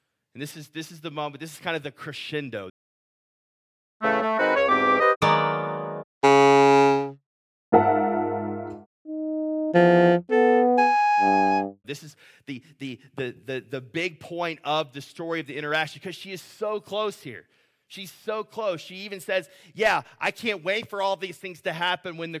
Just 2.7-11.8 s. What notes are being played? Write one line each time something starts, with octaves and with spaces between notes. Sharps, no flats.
A2 C#3 E3 A3
A3
D#3 G#3 C4 D#4 F#4 B4
C#2 C#5
E2 G#2 B2 C4 G4 D6
G4 B4 C5 D#5
D#3 F#3 G#3 A#3 B3 D5
C#3
G#2 F4 A#4 E5 F#5 A5
D#4
E2 F3
B3 A4
G#5
G2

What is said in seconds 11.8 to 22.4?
This is the, the, the, the, the big point of the story of the interaction because she is so close here. She's so close. She even says, Yeah, I can't wait for all these things to happen when the